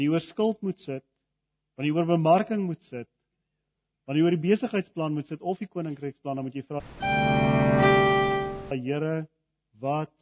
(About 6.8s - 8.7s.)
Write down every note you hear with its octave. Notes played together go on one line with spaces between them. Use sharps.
D2 C3 G3 G5
G4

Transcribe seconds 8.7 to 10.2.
Here, wat